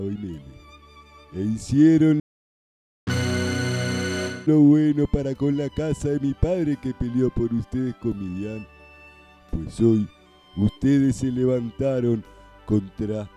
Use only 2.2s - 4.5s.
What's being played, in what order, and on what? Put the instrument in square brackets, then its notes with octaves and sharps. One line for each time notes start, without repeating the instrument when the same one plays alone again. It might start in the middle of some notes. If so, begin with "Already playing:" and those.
[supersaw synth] F#2 B2 F#6 C7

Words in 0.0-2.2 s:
Abimelech, e hicieron